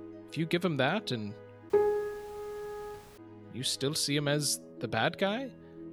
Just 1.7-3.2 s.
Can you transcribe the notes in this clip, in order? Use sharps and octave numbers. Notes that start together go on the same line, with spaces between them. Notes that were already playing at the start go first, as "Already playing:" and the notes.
G#4